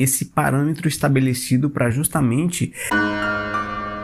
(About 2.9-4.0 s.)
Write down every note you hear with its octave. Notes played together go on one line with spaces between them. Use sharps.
G#2 F#6
F6
D6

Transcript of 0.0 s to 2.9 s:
esse parâmetro estabelecido para justamente